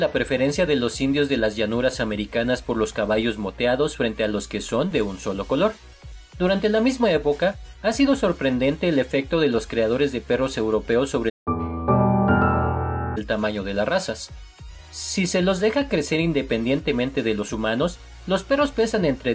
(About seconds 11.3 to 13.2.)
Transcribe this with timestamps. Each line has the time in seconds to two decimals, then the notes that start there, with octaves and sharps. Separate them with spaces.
11.47 E2 D6
11.88 B2 G3 D6
12.28 E2 F6
12.42 E6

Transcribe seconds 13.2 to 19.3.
el tamaño de las razas. Si se los deja crecer independientemente de los humanos, los perros pesan entre